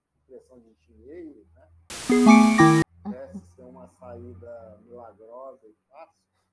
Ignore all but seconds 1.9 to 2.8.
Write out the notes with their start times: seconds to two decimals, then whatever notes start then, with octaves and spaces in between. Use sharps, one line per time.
2.09 B3 G#4
2.26 A3 G#5 D6 C#7 D7
2.58 D#3 E4 G5 D6 A#6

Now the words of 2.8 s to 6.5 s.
Parece ser uma saída milagrosa e fácil